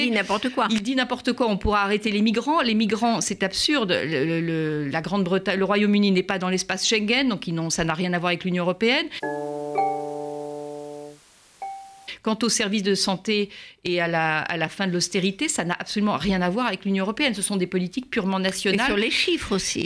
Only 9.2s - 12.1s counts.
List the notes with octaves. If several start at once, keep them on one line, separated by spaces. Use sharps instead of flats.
D3 D#4
G#4 G5
G5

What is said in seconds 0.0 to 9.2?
Il dit n'importe quoi. Il dit n'importe quoi. On pourra arrêter les migrants. Les migrants, c'est absurde. Le, la Grande-Bretagne, le Royaume-Uni n'est pas dans l'espace Schengen, donc ça n'a rien à voir avec l'Union européenne.